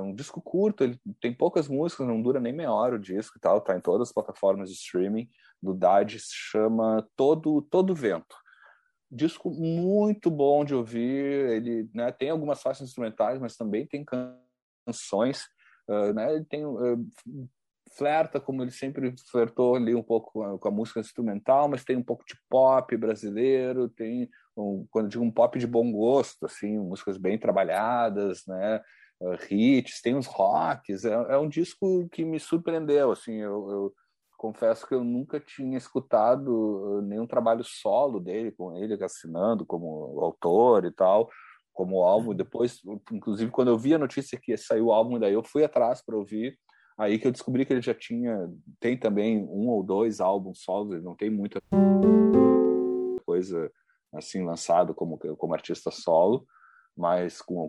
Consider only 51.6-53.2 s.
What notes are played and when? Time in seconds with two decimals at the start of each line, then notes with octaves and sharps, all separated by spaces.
51.73 G3 F#4
52.03 A3 G4
52.33 C4 F#4 A4
52.65 F#4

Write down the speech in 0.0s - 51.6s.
um disco curto, ele tem poucas músicas, não dura nem meia hora o disco e tal, tá em todas as plataformas de streaming do Dade, se chama Todo, Todo Vento. Disco muito bom de ouvir, ele né, tem algumas faixas instrumentais, mas também tem canções, uh, né, ele tem uh, flerta como ele sempre flertou ali um pouco com a, com a, música instrumental, mas tem um pouco de pop brasileiro, tem um, quando digo um pop de bom gosto, assim, músicas bem trabalhadas, né, uh, hits, tem uns rocks. É, é, um disco que me surpreendeu. Assim, eu, eu, confesso que eu nunca tinha escutado nenhum trabalho solo dele, com ele assinando como autor e tal, como álbum. Depois, inclusive, quando eu vi a notícia que saiu o álbum, daí eu fui atrás para ouvir. Aí que eu descobri que ele já tinha, tem também um ou dois álbuns solos, ele não tem muita